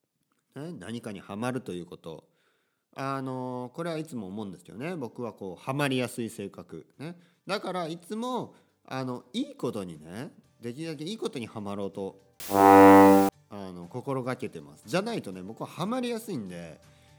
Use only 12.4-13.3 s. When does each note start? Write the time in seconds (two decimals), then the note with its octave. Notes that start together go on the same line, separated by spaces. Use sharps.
12.51 G2